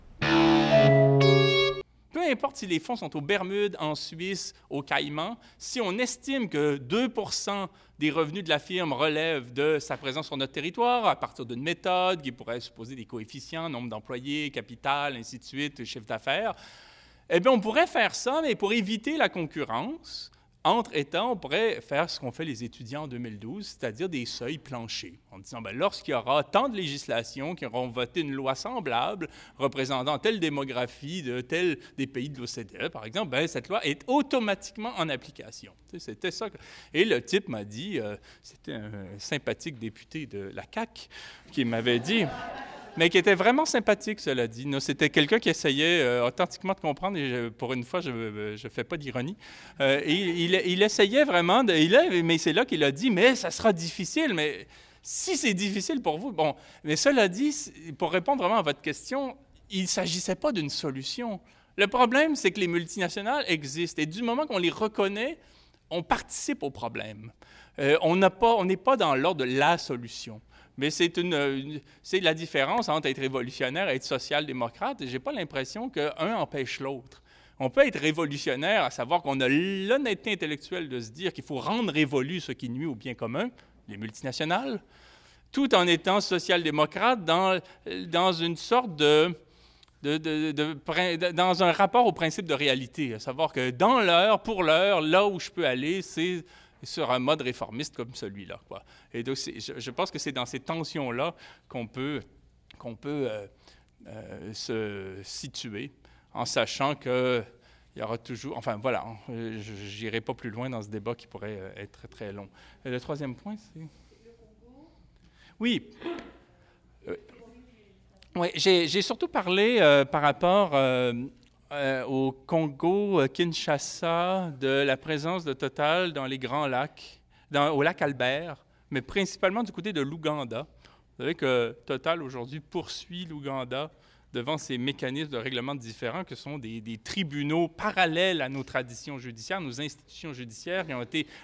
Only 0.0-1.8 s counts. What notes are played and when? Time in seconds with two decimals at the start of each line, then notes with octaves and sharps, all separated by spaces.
0.22 D2 E4
0.71 C#3 E5
1.21 G4 C#5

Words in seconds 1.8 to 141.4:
Peu importe si les fonds sont aux Bermudes, en Suisse, au Caïmans, si on estime que 2% des revenus de la firme relèvent de sa présence sur notre territoire, à partir d'une méthode qui pourrait supposer des coefficients, nombre d'employés, capital, ainsi de suite, chiffre d'affaires, eh bien, on pourrait faire ça, mais pour éviter la concurrence, entre États, on pourrait faire ce qu'ont fait les étudiants en 2012, c'est-à-dire des seuils planchers, en disant ben, lorsqu'il y aura tant de législations qui auront voté une loi semblable représentant telle démographie de tel des pays de l'OCDE, par exemple, ben, cette loi est automatiquement en application. C'était ça. Et le type m'a dit, euh, c'était un sympathique député de la CAC qui m'avait dit mais qui était vraiment sympathique, cela dit. C'était quelqu'un qui essayait euh, authentiquement de comprendre, et pour une fois, je ne fais pas d'ironie. Euh, il, essayait vraiment, de, mais c'est là qu'il a dit, mais ça sera difficile, mais si c'est difficile pour vous, bon, mais cela dit, pour répondre vraiment à votre question, il ne s'agissait pas d'une solution. Le problème, c'est que les multinationales existent, et du moment qu'on les reconnaît, on participe au problème. Euh, on n'est pas dans l'ordre de la solution. Mais c'est la différence entre être révolutionnaire et être social-démocrate. Et j'ai pas l'impression qu'un empêche l'autre. On peut être révolutionnaire, à savoir qu'on a l'honnêteté intellectuelle de se dire qu'il faut rendre révolu ce qui nuit au bien commun, les multinationales, tout en étant social-démocrate dans, une sorte de, de, dans un rapport au principe de réalité, à savoir que dans l'heure, pour l'heure, là où je peux aller, c'est sur un mode réformiste comme celui-là. Et donc, je, pense que c'est dans ces tensions-là qu'on peut, qu'on peut euh, euh, se situer, en sachant que il y aura toujours. Enfin, voilà, je n'irai pas plus loin dans ce débat qui pourrait euh, être très, long. Le troisième point, c'est? Oui. oui, j'ai surtout parlé par rapport euh, au Congo-Kinshasa de la présence de Total dans les Grands Lacs, au lac Albert, mais principalement du côté de l'Ouganda. Vous savez que Total aujourd'hui poursuit l'Ouganda devant ces mécanismes de règlement différents que sont des, tribunaux parallèles à nos traditions judiciaires, nos institutions judiciaires qui ont été